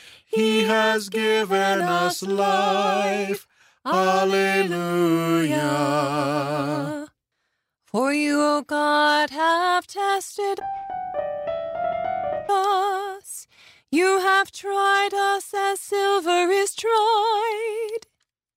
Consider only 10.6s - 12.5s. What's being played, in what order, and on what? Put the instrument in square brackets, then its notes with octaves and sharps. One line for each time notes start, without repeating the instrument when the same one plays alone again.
[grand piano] G5
F#5
D5
D#5
E5
F5
E5
F5
F#5
D5
D#5